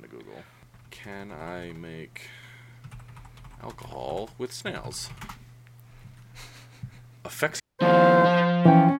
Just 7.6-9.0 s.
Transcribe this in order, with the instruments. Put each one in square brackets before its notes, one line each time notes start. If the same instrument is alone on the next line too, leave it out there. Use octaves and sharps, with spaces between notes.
[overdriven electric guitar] D#2 F3 [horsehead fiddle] C5 F5
[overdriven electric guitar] F3
[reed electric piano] E3 G5 [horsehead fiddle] C#4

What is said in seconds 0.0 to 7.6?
to Google. Can I make alcohol with snails? Effects